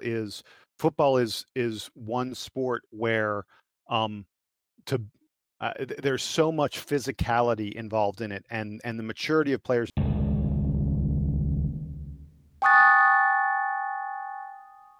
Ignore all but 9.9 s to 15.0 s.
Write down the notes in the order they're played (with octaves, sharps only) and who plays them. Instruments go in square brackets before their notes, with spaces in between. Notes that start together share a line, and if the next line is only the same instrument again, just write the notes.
[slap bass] D#1 C#2
[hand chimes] G5 G#5 C#6 D#6 F#6 A6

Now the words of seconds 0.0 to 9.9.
is football is is one sport where um, to uh, there's so much physicality involved in it, and and the maturity of players